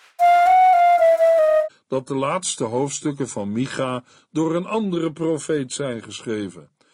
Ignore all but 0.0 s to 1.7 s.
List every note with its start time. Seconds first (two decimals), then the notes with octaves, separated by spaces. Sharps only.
0.20 F5
0.47 F#5
0.73 F5
0.99 E5
1.19 E5
1.39 D#5